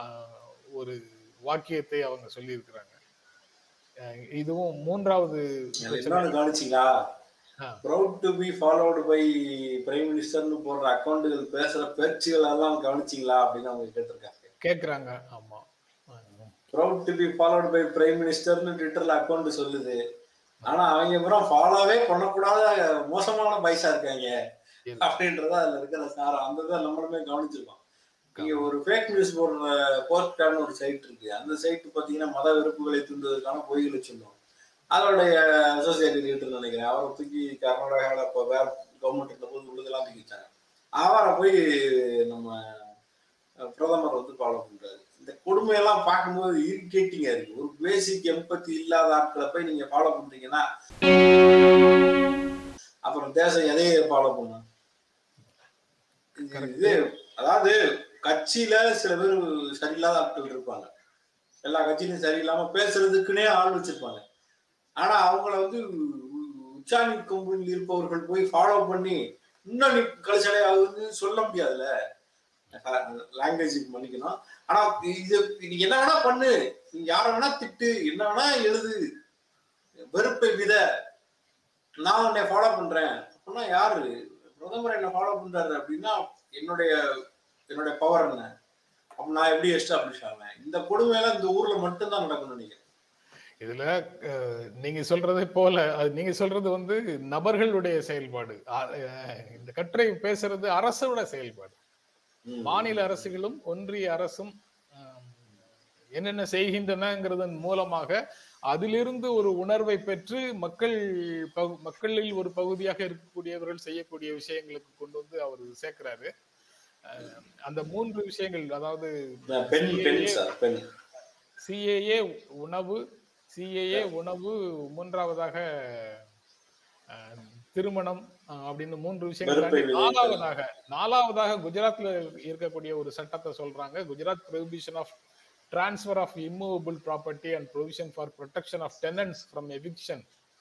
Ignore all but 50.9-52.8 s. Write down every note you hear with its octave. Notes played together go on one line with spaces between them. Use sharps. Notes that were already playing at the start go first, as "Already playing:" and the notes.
F#3 C#4